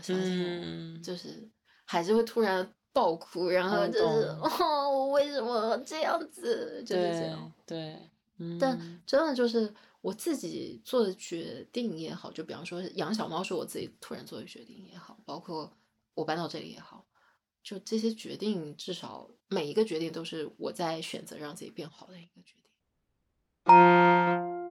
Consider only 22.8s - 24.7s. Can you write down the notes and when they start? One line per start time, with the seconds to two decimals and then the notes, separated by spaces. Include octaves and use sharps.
23.69 F3 A#5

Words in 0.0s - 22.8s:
相信我，嗯，就是还是会突然爆哭，然后嗯就是懂 哦，我为什么这样子？就是这样。对对，嗯但真的就是我自己做的决定也好，就比方说养小猫是我自己突然做的决定也好，包括我搬到这里也好，就这些决定，至少每一个决定都是我在选择让自己变好的一个决定。